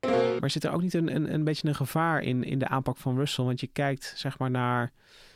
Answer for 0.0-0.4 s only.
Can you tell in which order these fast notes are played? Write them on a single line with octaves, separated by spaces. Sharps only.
C4 A#3 B2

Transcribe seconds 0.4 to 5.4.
Maar zit er ook niet een, een, een beetje een gevaar in, in de aanpak van Russell? Want je kijkt zeg maar naar